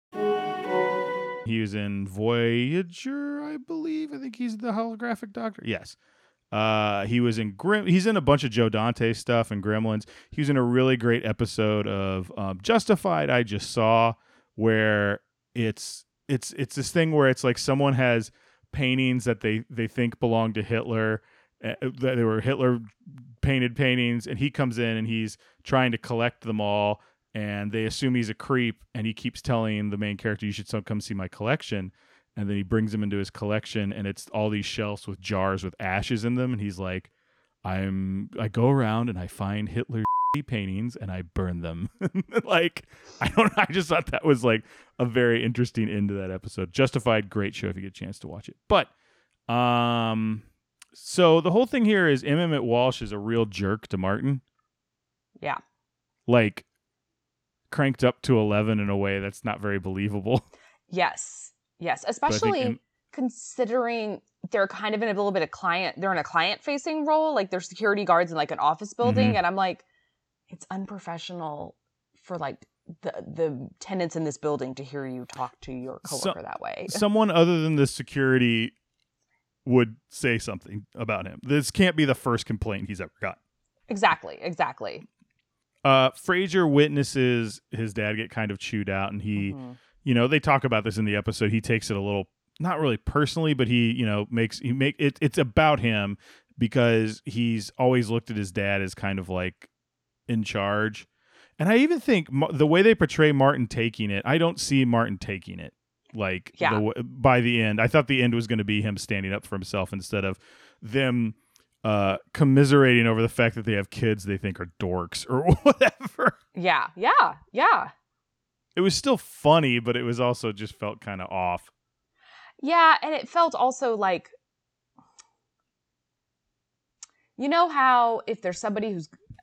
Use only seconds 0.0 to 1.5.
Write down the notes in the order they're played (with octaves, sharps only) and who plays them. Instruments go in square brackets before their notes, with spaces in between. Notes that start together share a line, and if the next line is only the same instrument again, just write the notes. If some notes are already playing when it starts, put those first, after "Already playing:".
[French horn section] G#3 [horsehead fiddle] F#4
[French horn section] F#3 [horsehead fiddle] B4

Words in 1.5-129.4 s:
He was in Voyager, I believe. I think he's the holographic doctor. Yes. Uh, he was in Grim. He's in a bunch of Joe Dante stuff and Gremlins. He was in a really great episode of um, Justified. I just saw where it's it's it's this thing where it's like someone has paintings that they they think belong to Hitler. Uh, they were Hitler painted paintings, and he comes in and he's trying to collect them all and they assume he's a creep and he keeps telling the main character you should come see my collection and then he brings him into his collection and it's all these shelves with jars with ashes in them and he's like i'm i go around and i find hitler paintings and i burn them like i don't i just thought that was like a very interesting end to that episode justified great show if you get a chance to watch it but um so the whole thing here is. Emmett Walsh is a real jerk to Martin Yeah. like cranked up to 11 in a way that's not very believable. Yes. Yes, I think especially considering they're kind of in a little bit of client they're in a client facing role like they're security guards in like an office building Mhm. and i'm like it's unprofessional for like the the tenants in this building to hear you talk to your So- coworker that way someone other than the security would say something about him. This can't be the first complaint he's ever got. exactly exactly Uh, Frasier witnesses his dad get kind of chewed out, and he, Mhm. You know, they talk about this in the episode. He takes it a little, not really personally, but he, you know, makes he make it. It's about him because he's always looked at his dad as kind of like in charge. And I even think the way they portray Martin taking it, I don't see Martin taking it like Yeah. the by the end. I thought the end was going to be him standing up for himself instead of them uh commiserating over the fact that they have kids they think are dorks or whatever. yeah yeah yeah It was still funny, but it was also just felt kind of off. Yeah, and it felt also like you know how if there's somebody who's